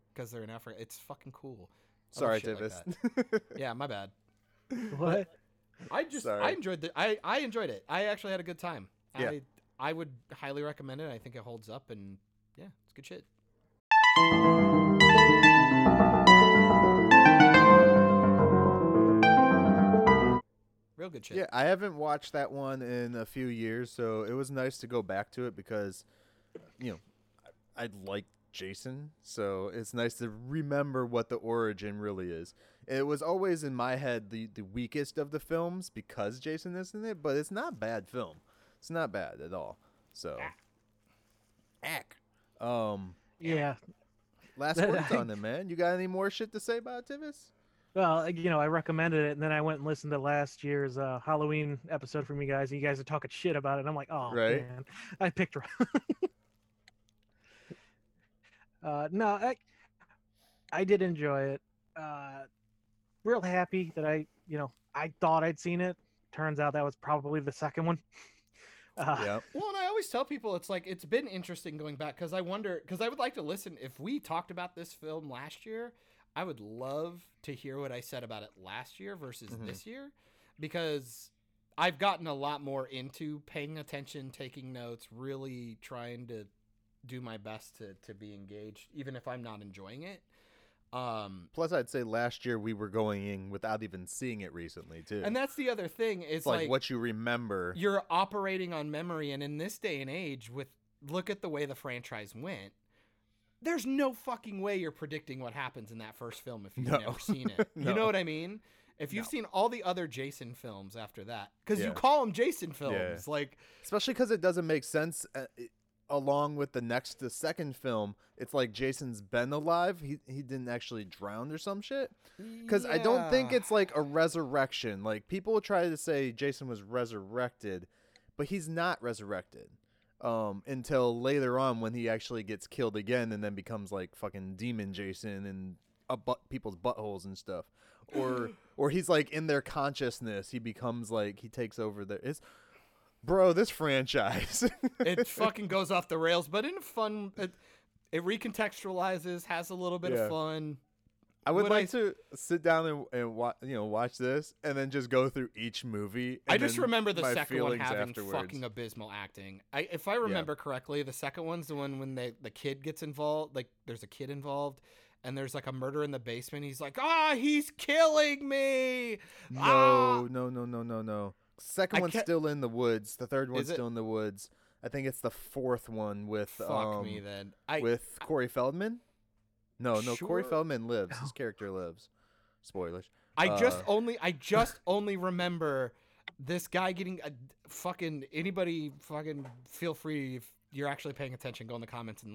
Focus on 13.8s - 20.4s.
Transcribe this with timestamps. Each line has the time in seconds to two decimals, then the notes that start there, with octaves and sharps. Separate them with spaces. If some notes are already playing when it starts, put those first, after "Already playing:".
13.91 A5
14.04 B5
14.16 E3 C6
14.31 A1
14.44 E3
14.59 G2
14.73 D#3
14.87 G3
15.00 D#2 B5
15.09 A5
15.15 A3 B5
15.28 D#3
15.43 D#3 A5
15.57 C3
15.71 C3
15.86 B1
15.99 B1
16.13 B1
16.27 F#3 B5
16.41 A3
16.55 G2
16.70 B1
16.83 F#3
16.98 A2
17.11 C4 A5
17.25 D#3 G5
17.40 D#3 F#5
17.54 A1 C5
17.68 G2
17.82 G2
17.96 G2
18.10 G2
18.23 G2
18.38 F#1
18.52 F#3
18.66 F#3
18.80 E3
18.94 A2
19.08 A2
19.22 E3 G5
19.37 C4
19.51 F#2
19.65 G2
19.78 G2
19.93 A3
20.06 C2 B5
20.21 B2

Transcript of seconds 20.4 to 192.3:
Real good shit. yeah, I haven't watched that one in a few years, so it was nice to go back to it because, you know, I, I like Jason, so it's nice to remember what the origin really is. It was always in my head the the weakest of the films because Jason is in it, but it's not bad film. It's not bad at all. So, ah. ack. Um, Yeah. last words on it, man. You got any more shit to say about Tivis? Well, you know, I recommended it, and then I went and listened to last year's uh, Halloween episode from you guys, and you guys are talking shit about it. And I'm like, oh Right. man, I picked wrong. uh, no, I, I did enjoy it. Uh, real happy that I, you know, I thought I'd seen it. Turns out that was probably the second one. Uh, Yep. Well, and I always tell people it's like it's been interesting going back because I wonder because I would like to listen if we talked about this film last year. I would love to hear what I said about it last year versus this year because I've gotten a lot more into paying attention, taking notes, really trying to do my best to to be engaged, even if I'm not enjoying it. Um, Plus, I'd say last year we were going in without even seeing it recently too. and that's the other thing is it's like, what you remember. you're operating on memory and in this day and age with look at the way the franchise went there's no fucking way you're predicting what happens in that first film if you've No. never seen it you know what i mean if you've seen all the other jason films after that because you call them jason films Yeah. like especially because it doesn't make sense uh, it- along with the next the second film it's like jason's been alive. He, he didn't actually drown or some shit. Because i don't think it's like a resurrection. Like people try to say jason was resurrected but he's not resurrected um until later on when he actually gets killed again and then becomes like fucking demon jason and butt, people's buttholes and stuff. Or or he's like in their consciousness he becomes like he takes over their it's bro this franchise it fucking goes off the rails but in a fun it, it recontextualizes has a little bit Yeah. of fun i would What like I- to sit down and, and wa- you know watch this and then just go through each movie I just remember the second one having afterwards. fucking abysmal acting. I, if I remember correctly, the second one's the one when they, the kid gets involved. Like, there's a kid involved, and there's like a murder in the basement. He's like, "Ah, he's killing me!" no Ah! no no no no no second I one's can't- still in the woods. The third one's still in the woods. I think it's the fourth one with Fuck um, me then. I with corey feldman? No no corey feldman lives. His character lives. Spoilers. I just uh, only I just only remember this guy getting a fucking anybody fucking feel free if you're actually paying attention go in the comments and